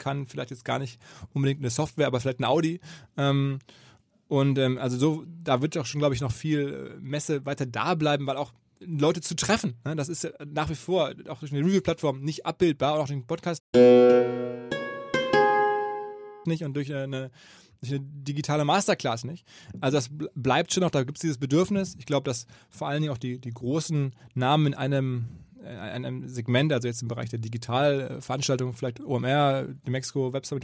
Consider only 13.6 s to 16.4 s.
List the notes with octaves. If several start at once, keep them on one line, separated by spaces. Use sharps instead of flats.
B2
A#4
C#5
C5
G#4